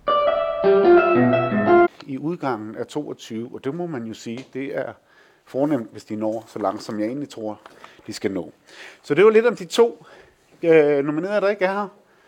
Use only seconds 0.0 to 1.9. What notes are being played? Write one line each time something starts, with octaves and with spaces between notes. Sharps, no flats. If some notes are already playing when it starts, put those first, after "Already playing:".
D5
E5
G3
F4
E5
B2
E5
G#2
F4